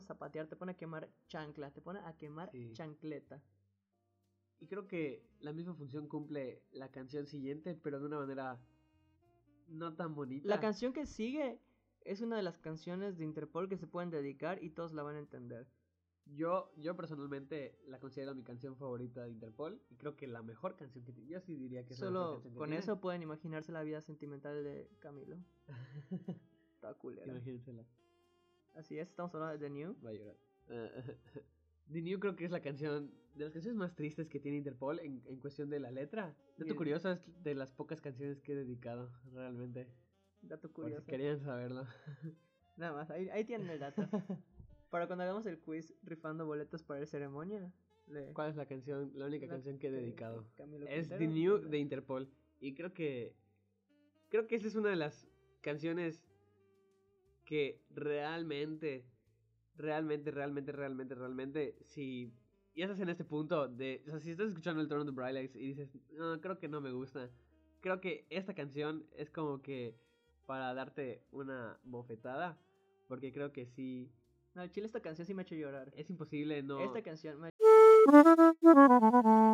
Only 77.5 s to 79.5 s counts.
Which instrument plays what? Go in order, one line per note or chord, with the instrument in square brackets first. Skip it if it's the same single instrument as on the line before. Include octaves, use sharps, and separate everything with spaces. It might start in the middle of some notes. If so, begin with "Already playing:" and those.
[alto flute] A4
C#4
D4
E4
E4
E4
C#4
B3
A3
B3
A3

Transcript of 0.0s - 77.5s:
a zapatear, te pone a quemar chancla, te pone a quemar Sí. chancleta. y creo que la misma función cumple la canción siguiente, pero de una manera no tan bonita. La canción que sigue es una de las canciones de Interpol que se pueden dedicar y todos la van a entender. Yo, yo personalmente la considero mi canción favorita de Interpol y creo que la mejor canción que tiene. Yo sí diría que es la mejor Solo canción que con tiene. eso pueden imaginarse la vida sentimental de Camilo. Está culera. Imagínensela. Así es, estamos hablando de The New. Va a llorar. The New creo que es la canción de las canciones más tristes que tiene Interpol en, en cuestión de la letra. Dato Bien. curioso es de las pocas canciones que he dedicado, realmente. Dato Por si curioso. querían saberlo. Nada más, ahí, ahí tienen el dato. Para cuando hagamos el quiz rifando boletos para el ceremonia. le- ¿Cuál es la canción, la única la canción que he dedicado? Camilo Es Quintero, The New de Interpol. Y creo que. Creo que esa es una de las canciones que realmente. Realmente, realmente, realmente, realmente. Si ya estás en este punto de. O sea, si estás escuchando el the Bright Lights y dices, no, creo que no me gusta. Creo que esta canción es como que para darte una bofetada. Porque creo que sí. No, chile esta canción sí me ha hecho llorar. Es imposible no. Esta canción me ha